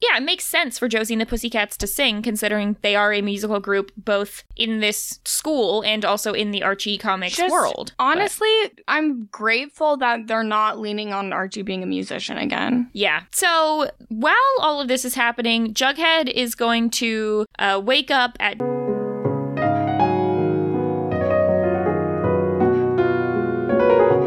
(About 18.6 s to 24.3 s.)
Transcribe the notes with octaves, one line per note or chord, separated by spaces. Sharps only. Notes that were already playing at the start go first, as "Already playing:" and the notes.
Already playing: C#3 B3 G#4
G#3
C#3
D#5
G#2 F5
F#5
F#3 G#5
D#3
B3
F#2 D#5
C#5
D#5
F#3
F4
F#4
D#3 G#4
F#2 B4
B2 F#4
B3 F4
G#3
B2 C#5
B4
A#4
G#4
C#3 F#4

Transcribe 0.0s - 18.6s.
Yeah, it makes sense for Josie and the Pussycats to sing, considering they are a musical group both in this school and also in the Archie comics Just world. Honestly, I'm grateful that they're not leaning on Archie being a musician again. Yeah. So while all of this is happening, Jughead is going to uh, wake up at